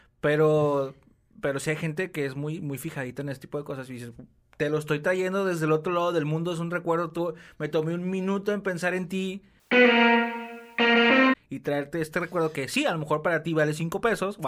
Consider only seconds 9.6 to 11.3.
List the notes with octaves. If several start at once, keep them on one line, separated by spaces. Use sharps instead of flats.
B3
A#3
A#3
A#3
C4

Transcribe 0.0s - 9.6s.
Pero, pero sí hay gente que es muy, muy fijadita en este tipo de cosas. Y dices, te lo estoy trayendo desde el otro lado del mundo. Es un recuerdo. Tú, me tomé un minuto en pensar en ti.